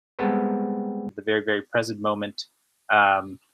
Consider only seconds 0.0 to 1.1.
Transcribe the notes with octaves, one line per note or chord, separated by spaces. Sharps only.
G3 G#3 B3 C4 A4 B4